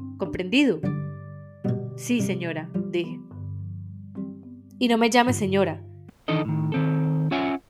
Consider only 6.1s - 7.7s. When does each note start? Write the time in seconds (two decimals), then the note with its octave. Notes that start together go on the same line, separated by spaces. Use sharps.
6.28 D#3 E3 D4 D#4 A4 D#5
6.45 A2 D#3
6.72 D#3 C4 A4
7.31 C#4 F4 C#5 E5 F#5 G#5